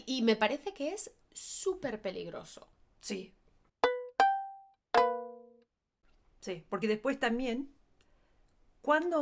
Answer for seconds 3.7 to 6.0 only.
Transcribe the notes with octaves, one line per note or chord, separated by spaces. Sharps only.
B4
G5
A#3 B4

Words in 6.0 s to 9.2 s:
sí, porque después también, cuando